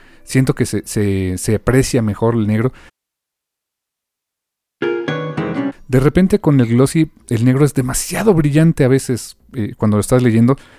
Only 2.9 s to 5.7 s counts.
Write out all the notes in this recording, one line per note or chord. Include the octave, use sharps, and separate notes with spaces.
F4 G#4 A#4
D#3 D4 B4 C#5
F2 C3 D#3 E3 G#3 C4
C3 F3 G3 C#4 D4